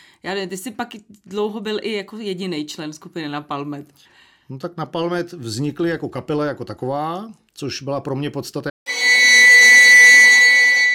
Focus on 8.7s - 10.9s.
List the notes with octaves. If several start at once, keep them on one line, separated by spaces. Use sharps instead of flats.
B6 C#7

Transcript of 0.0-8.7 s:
Já nevím, ty jsi pak dlouho byl i jako jediný člen skupiny na Palmet. No tak na Palmet vznikly jako kapela jako taková, což byla pro mě podstata.